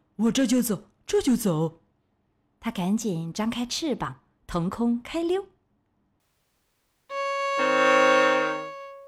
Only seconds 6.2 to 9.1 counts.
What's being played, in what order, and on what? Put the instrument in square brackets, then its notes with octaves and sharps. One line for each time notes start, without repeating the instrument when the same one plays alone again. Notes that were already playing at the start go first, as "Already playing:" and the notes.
[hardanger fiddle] C#5
[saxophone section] D#3 C4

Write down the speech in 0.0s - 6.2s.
我这就走。”这就走，他赶紧张开翅膀，腾空开溜。